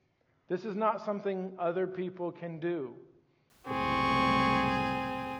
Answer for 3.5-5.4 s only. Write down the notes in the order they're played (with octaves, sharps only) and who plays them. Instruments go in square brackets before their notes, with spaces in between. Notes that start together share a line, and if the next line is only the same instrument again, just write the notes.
[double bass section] F#1 C2 A2 [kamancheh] C4 G#4 [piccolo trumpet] C#6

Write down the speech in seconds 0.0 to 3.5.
This is not something other people can do.